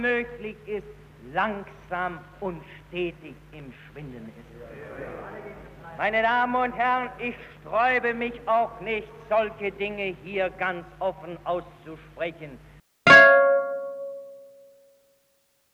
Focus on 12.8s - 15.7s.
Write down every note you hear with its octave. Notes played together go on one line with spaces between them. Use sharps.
C#5 F5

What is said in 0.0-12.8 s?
möglich ist, langsam und stetig im Schwinden ist. Meine Damen und Herren, ich sträube mich auch nicht, solche Dinge hier ganz offen auszusprechen.